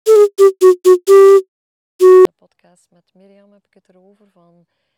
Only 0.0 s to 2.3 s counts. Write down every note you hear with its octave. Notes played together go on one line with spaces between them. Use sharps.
A4
G#4
G4
F#4
F#4
G4
F#4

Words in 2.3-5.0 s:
de podcast met Mirjam heb ik het erover van